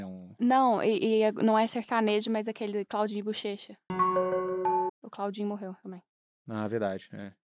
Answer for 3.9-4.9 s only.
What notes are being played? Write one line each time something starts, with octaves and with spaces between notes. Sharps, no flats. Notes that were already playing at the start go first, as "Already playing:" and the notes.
Already playing: F#3
C#6
C#5
C#5
C#5
A5